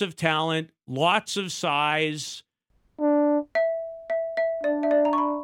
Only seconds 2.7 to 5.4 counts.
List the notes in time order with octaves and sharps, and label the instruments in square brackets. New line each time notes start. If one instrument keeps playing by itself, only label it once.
[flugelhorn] D4
[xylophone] E5
E5
E5
[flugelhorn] D4 [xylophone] D5
[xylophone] E5
D5
A#5
C#6
B5